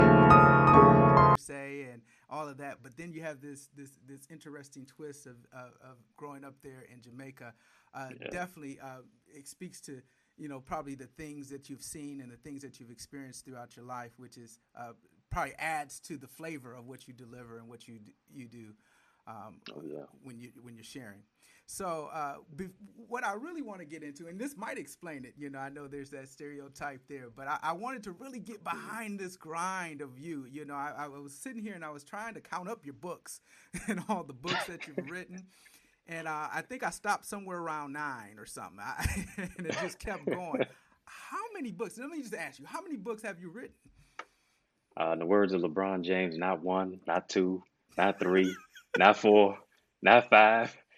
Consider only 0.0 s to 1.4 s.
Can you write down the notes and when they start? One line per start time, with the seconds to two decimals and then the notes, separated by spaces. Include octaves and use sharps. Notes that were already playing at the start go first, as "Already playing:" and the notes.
Already playing: D#2 C#3 F3 A3 F6
0.30 D#6
0.67 D#6
0.73 D#2 C#3 F3 A3 C#6
1.17 C6